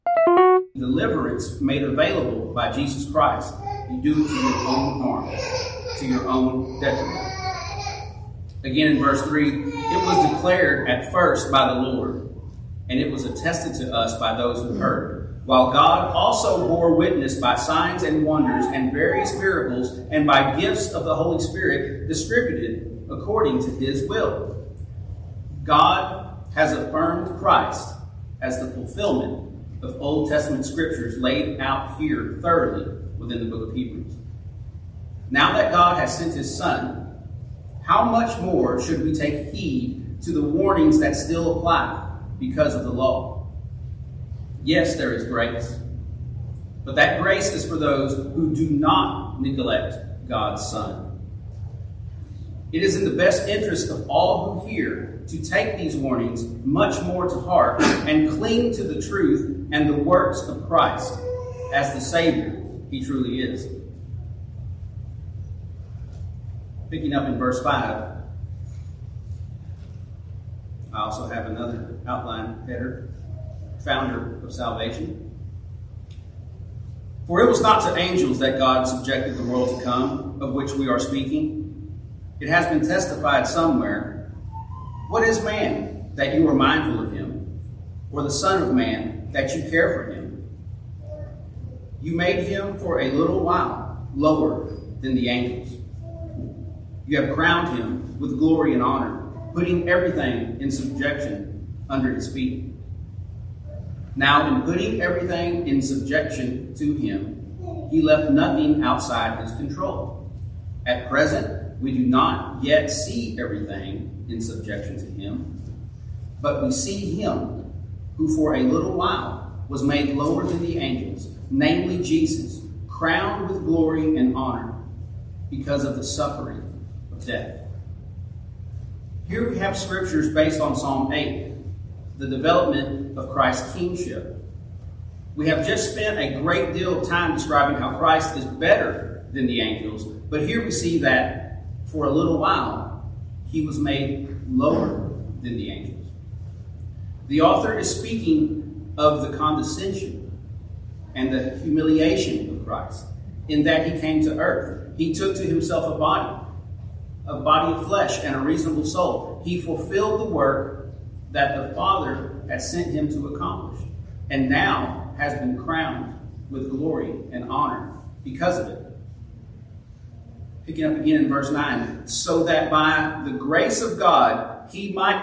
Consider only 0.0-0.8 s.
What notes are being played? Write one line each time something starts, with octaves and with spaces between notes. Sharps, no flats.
F5
E5
F4
F#4